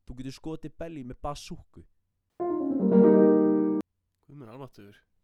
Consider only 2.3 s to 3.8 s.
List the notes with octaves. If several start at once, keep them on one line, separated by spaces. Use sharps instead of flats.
F4
D#4
C#4
C4
G3 A#3
G3 A#3
D#4 G4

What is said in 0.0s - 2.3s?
Þú getur skotið belju með basúku